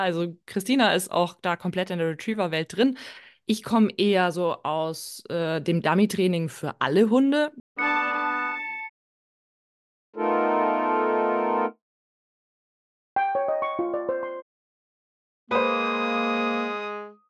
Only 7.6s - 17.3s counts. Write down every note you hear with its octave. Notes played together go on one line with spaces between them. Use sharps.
B3 D4 D5 A5 C#7
A5
A3 B3 D#4 F4 A4 A#4
G5
C#5
D#5
C#6
F4
D5
C5
C6
G#3 A#3 B4 C5 D#6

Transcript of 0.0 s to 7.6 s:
Also Christina ist auch da komplett in der Retriever-Welt drin. Ich komme eher so aus äh, dem Dummy-Training für alle Hunde.